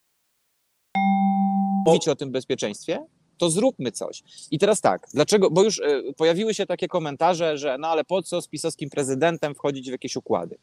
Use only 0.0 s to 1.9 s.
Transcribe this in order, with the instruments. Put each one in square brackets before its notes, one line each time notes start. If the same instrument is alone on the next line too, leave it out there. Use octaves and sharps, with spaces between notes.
[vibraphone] G3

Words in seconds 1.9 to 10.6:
mówicie o tym bezpieczeństwie, to zróbmy coś. I teraz tak, dlaczego, bo już y, pojawiły się takie komentarze, że no ale po co z pisowskim prezydentem wchodzić w jakieś układy?